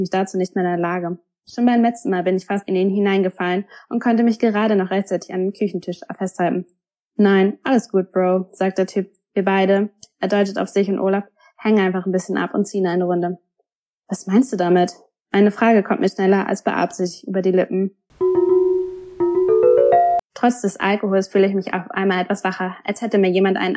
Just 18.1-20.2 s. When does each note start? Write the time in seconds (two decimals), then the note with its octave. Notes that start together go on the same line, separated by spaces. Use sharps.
18.21 F#4
18.35 F4
18.49 F#4
19.20 F4
19.35 F#4
19.49 A4
19.63 B4
19.77 C#5
19.92 F5